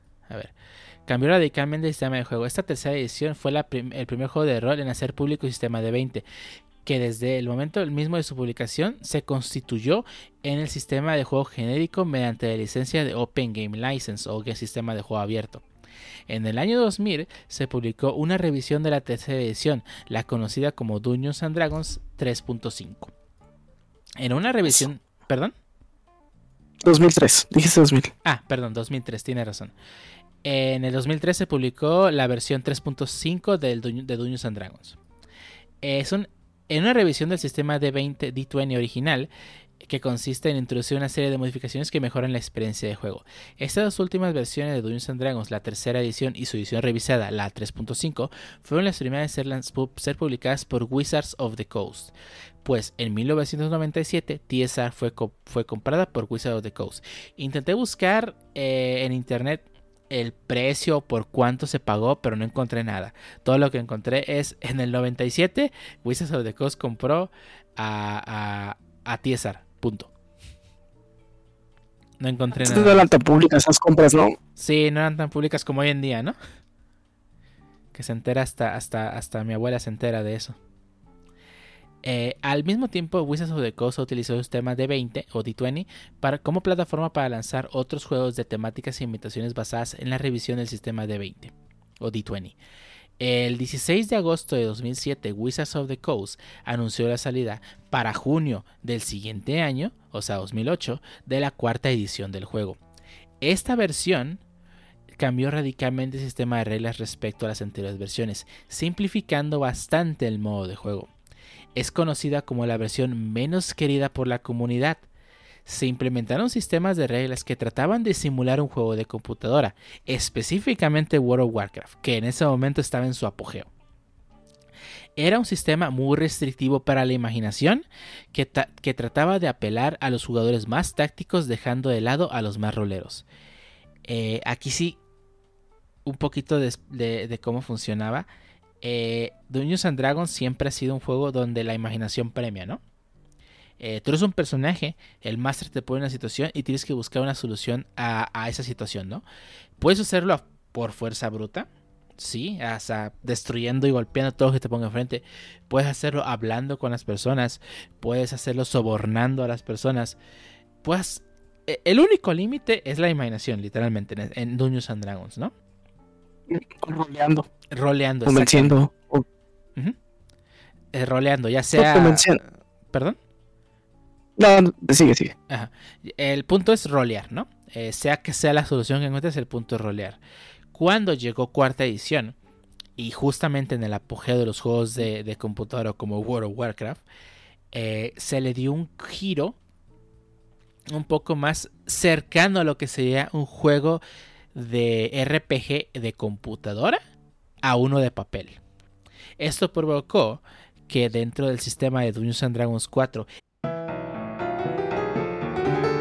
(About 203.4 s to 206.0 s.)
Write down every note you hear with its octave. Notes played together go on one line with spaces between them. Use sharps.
E3 E4
B1
A2
B1 F4
F#4
E3
G4
B1
G#4
F3 A4
D#2
F#4
D3 G4
G#4
A4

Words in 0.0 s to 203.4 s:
a ver. Cambió radicalmente el sistema de juego. Esta tercera edición fue el primer juego de rol en hacer público el sistema de 20, que desde el momento mismo de su publicación se constituyó en el sistema de juego genérico mediante la licencia de Open Game License o el sistema de juego abierto. En el año 2000 se publicó una revisión de la tercera edición, la conocida como Dungeons and Dragons 3.5. En una revisión, ¿perdón? 2003, dijiste 2000. Ah, perdón, 2003, tiene razón. En el 2003 se publicó la versión 3.5 de Dungeons and Dragons. Es un en una revisión del sistema D20 D20 original, que consiste en introducir una serie de modificaciones que mejoran la experiencia de juego. Estas dos últimas versiones de Dungeons and Dragons, la tercera edición y su edición revisada, la 3.5, fueron las primeras en ser, publicadas por Wizards of the Coast. Pues en 1997 TSR fue, fue comprada por Wizards of the Coast. Intenté buscar eh, en internet el precio por cuánto se pagó, pero no encontré nada. Todo lo que encontré es en el 97, Wizards of the Coast compró a, a, a punto. No encontré nada. No eran tan públicas esas compras, ¿no? Sí, no eran tan públicas como hoy en día, ¿no? Que se entera hasta, hasta, hasta mi abuela se entera de eso. Eh, al mismo tiempo, Wizards of the Coast utilizó el sistema D20 o D20 para, como plataforma para lanzar otros juegos de temáticas e invitaciones basadas en la revisión del sistema D20. o D20. El 16 de agosto de 2007, Wizards of the Coast anunció la salida para junio del siguiente año, o sea 2008, de la cuarta edición del juego. Esta versión cambió radicalmente el sistema de reglas respecto a las anteriores versiones, simplificando bastante el modo de juego. Es conocida como la versión menos querida por la comunidad, se implementaron sistemas de reglas que trataban de simular un juego de computadora, específicamente World of Warcraft, que en ese momento estaba en su apogeo. Era un sistema muy restrictivo para la imaginación que, trataba de apelar a los jugadores más tácticos dejando de lado a los más roleros. Eh, aquí sí, un poquito de, cómo funcionaba. Eh, Dungeons and Dragons siempre ha sido un juego donde la imaginación premia, ¿no? Eh, tú eres un personaje, el máster te pone en una situación y tienes que buscar una solución a, esa situación, ¿no? Puedes hacerlo por fuerza bruta, sí, hasta destruyendo y golpeando a todo lo que te ponga enfrente. Puedes hacerlo hablando con las personas, puedes hacerlo sobornando a las personas. Pues el único límite es la imaginación, literalmente, en, Dungeons and Dragons, ¿no? Roleando. Roleando. Convenciendo. Eh, roleando, ya sea. ¿Perdón? No, sigue, sigue. El punto es rolear, ¿no? Eh, sea que sea la solución que encuentres, el punto es rolear. Cuando llegó cuarta edición, y justamente en el apogeo de los juegos de, computadora como World of Warcraft, eh, se le dio un giro un poco más cercano a lo que sería un juego de RPG de computadora a uno de papel. Esto provocó que dentro del sistema de Dungeons and Dragons 4